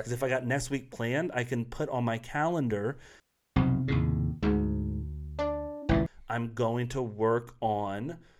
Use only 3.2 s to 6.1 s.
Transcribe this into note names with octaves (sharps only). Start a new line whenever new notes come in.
B1 F2 C3
D#2 A2 C#3
D2 G#2
D4
G#1 C#2 A#2 E3